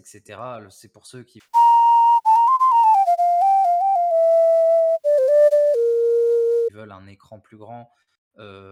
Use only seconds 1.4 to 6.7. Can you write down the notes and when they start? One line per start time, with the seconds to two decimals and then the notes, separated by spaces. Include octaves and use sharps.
1.54 A#5
2.25 A5
2.36 A#5
2.48 C6
2.60 C6
2.72 A#5
2.83 A5
2.94 G5
3.06 F5
3.18 F5
3.42 G5
3.65 F5
3.81 G5
3.96 F5
4.11 E5
5.04 D5
5.18 C5
5.28 D5
5.51 D5
5.74 A#4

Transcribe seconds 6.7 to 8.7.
veulent un écran plus grand.